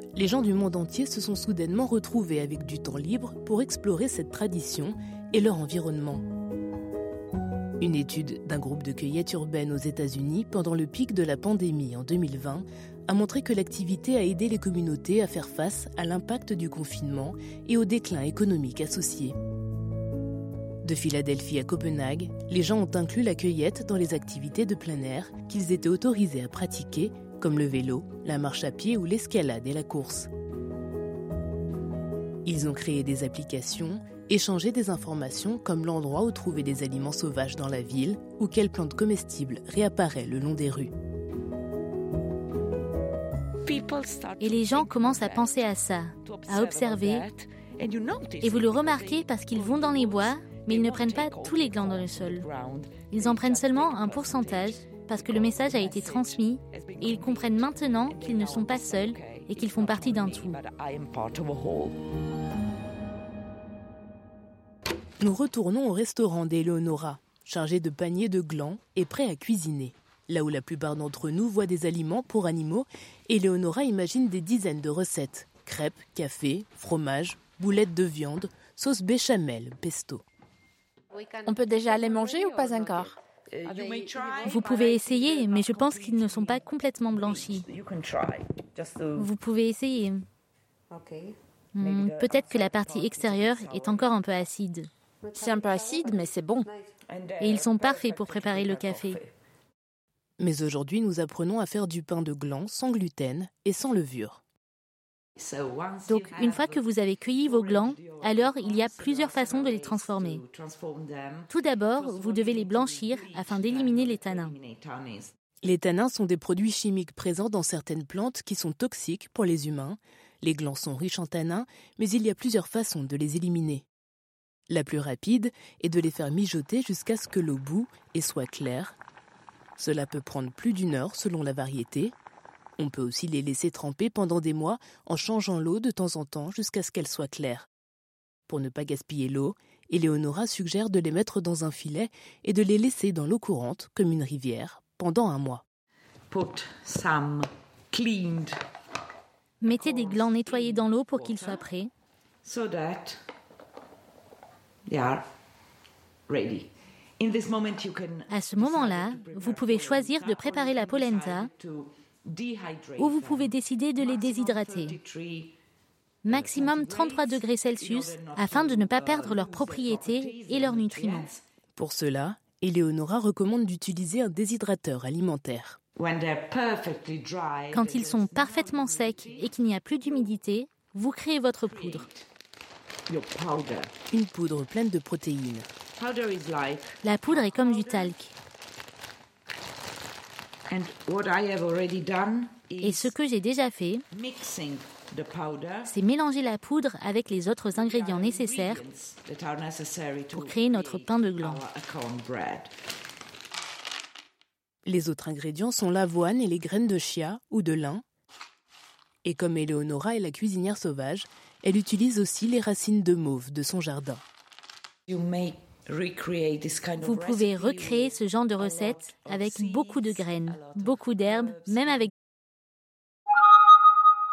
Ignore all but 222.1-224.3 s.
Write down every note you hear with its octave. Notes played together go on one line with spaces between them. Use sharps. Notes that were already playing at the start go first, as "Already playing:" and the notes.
G#5
F6
D#6